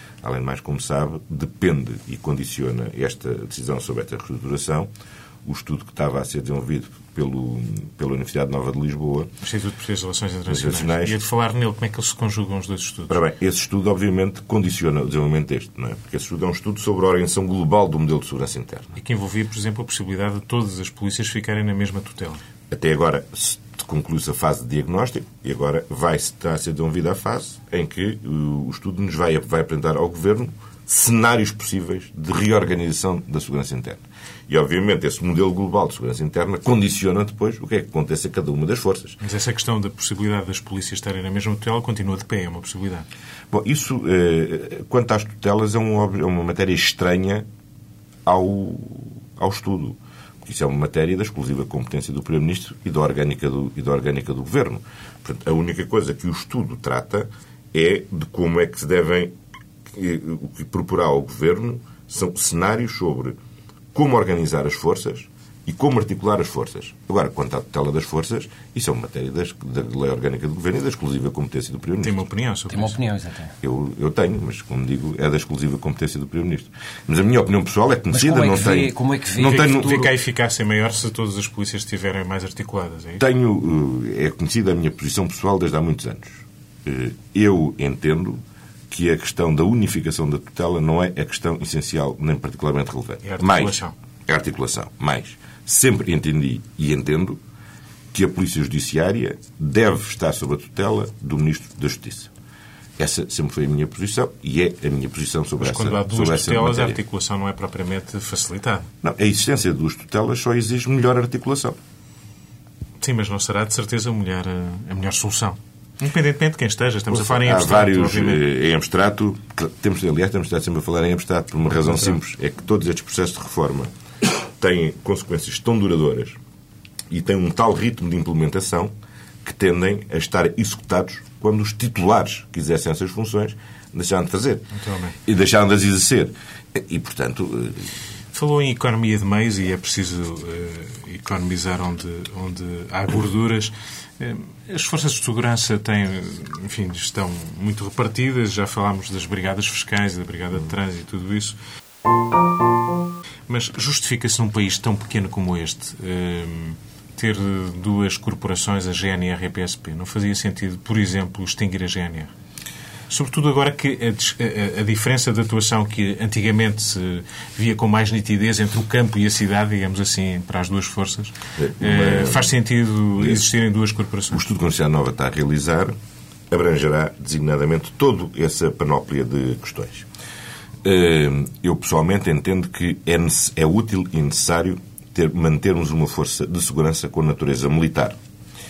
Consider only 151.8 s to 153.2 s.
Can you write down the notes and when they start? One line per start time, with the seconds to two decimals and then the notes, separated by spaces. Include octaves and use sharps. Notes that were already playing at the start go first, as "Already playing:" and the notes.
152.05 A#2 A5 C6
152.32 F3 A#5 D6
152.59 A#2 A5 C6
152.88 F3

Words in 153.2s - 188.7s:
Mas justifica-se num país tão pequeno como este eh, ter duas corporações, a GNR e a PSP? Não fazia sentido, por exemplo, extinguir a GNR? Sobretudo agora que a, a, a, diferença de atuação que antigamente se via com mais nitidez entre o campo e a cidade, digamos assim, para as duas forças, É, eh, faz sentido existirem duas o corporações. estudo que a Universidade Nova está a realizar abrangerá designadamente toda essa panóplia de questões. Eh, Eu, pessoalmente, entendo que é, é útil e necessário ter, mantermos uma força de segurança com natureza militar,